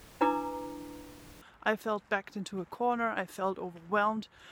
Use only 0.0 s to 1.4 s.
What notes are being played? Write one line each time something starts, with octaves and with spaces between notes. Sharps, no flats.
D4 E4 B4 A#5 D6 D#6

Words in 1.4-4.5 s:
I felt backed into a corner. I felt overwhelmed.